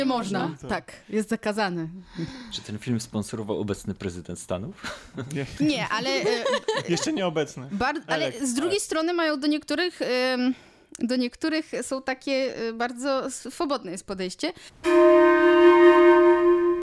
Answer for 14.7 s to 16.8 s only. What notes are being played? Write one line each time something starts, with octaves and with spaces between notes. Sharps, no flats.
D#4 F4